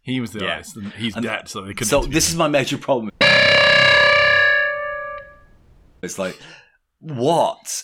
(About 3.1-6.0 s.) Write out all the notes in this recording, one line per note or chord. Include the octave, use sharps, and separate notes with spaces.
C#5 D5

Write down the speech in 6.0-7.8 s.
Is like, what?